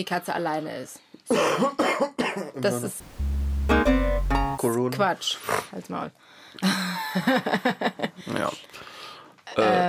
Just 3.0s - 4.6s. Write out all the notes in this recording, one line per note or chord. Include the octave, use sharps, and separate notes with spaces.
C#2
G#3 A#3 D#4
F#1 B3 C4 D5
C#3 A#5